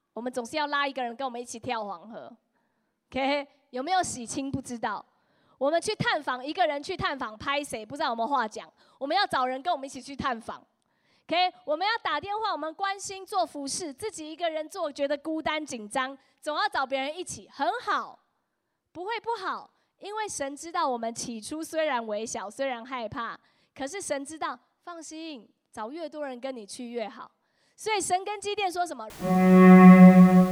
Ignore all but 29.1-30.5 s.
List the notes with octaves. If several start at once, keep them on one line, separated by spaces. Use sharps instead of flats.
F#3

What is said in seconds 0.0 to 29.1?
我们总是要拉一个人跟我们一起跳黄河。OK，有没有洗清不知道？我们去探访一个人，去探访拍谁？不知道有没有话讲？我们要找人跟我们一起去探访，OK？我们要打电话，我们关心做服饰，自己一个人做觉得孤单紧张，总要找别人一起，很好，不会不好，因为神知道我们起初虽然微小，虽然害怕，可是神知道，放心，找越多人跟你去越好。所以神跟基甸说什么？